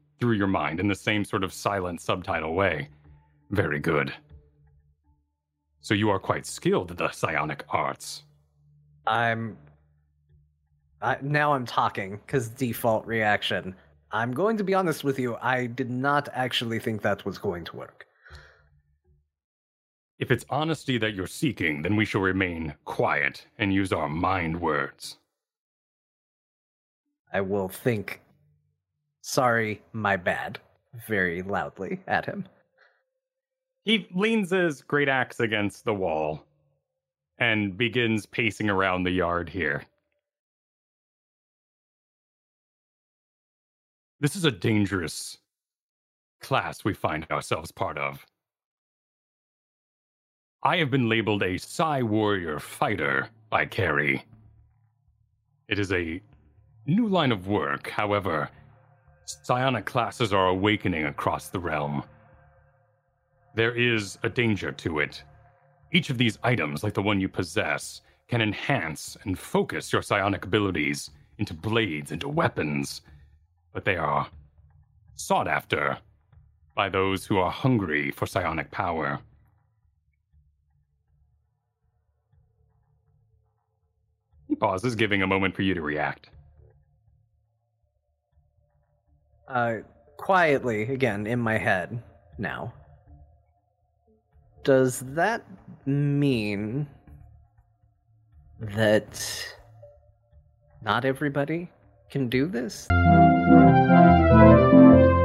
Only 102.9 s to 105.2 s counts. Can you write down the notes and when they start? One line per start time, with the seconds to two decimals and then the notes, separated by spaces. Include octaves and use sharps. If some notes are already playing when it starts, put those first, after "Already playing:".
Already playing: F2 F5
103.05 E3 G3
103.26 F2
103.47 E3 G3 C4 E4
103.67 C3 G5
103.88 F3 C4 E4 F5
104.09 E2 F5
104.19 E5
104.30 B2 A3 E4 B4
104.40 C5
104.51 C3 D5
104.71 F3 A3 C4 E4
104.92 F2 C5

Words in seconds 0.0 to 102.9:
through your mind in the same sort of silent subtitle way. Very good. So you are quite skilled at the psionic arts. I'm. I, now I'm talking because default reaction. I'm going to be honest with you. I did not actually think that was going to work. If it's honesty that you're seeking, then we shall remain quiet and use our mind words. I will think, sorry, my bad, very loudly at him. He leans his great axe against the wall and begins pacing around the yard here. This is a dangerous class we find ourselves part of. I have been labeled a Psi Warrior Fighter by Carrie. It is a new line of work, however, psionic classes are awakening across the realm. There is a danger to it. Each of these items, like the one you possess, can enhance and focus your psionic abilities into blades, into weapons, but they are sought after by those who are hungry for psionic power. He pauses, giving a moment for you to react. Uh, quietly, again, in my head now. Does that mean that not everybody can do this?